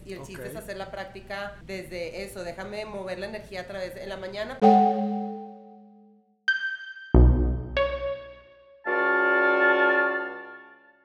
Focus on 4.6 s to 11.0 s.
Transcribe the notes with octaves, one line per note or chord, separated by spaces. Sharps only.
G#3 A4 C#5 F#5 G5
G6
B1
C#5
C#2 F#4 D5 F5 A5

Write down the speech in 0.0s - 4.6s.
Y el chiste Ok. es hacer la práctica desde eso, déjame mover la energía a través, en la mañana,